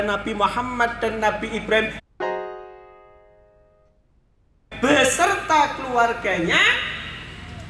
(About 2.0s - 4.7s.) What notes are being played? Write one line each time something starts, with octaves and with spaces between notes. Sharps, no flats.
F#4 G#4 C5 D#5 A#5